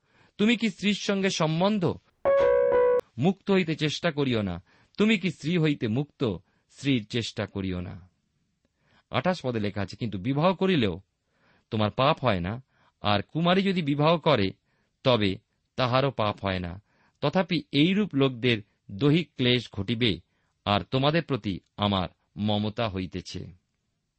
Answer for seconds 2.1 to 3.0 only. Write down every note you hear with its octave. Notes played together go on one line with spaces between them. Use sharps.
C#5
B4
B4